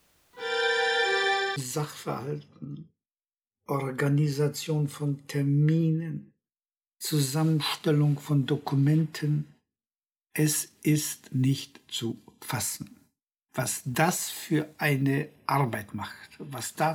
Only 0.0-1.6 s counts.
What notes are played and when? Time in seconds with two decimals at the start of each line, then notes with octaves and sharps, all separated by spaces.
0.36 A#4 B4 G5 A6
1.06 G4